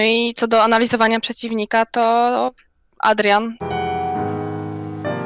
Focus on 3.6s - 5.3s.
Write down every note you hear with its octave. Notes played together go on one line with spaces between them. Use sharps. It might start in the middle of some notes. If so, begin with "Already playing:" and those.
Already playing: F2 C3 E3 G#3 G5
F#5
G#2 D#3 G#3 B3
C3 F3 A#3 D5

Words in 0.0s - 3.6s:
i co do analizowania przeciwnika, to Adrian,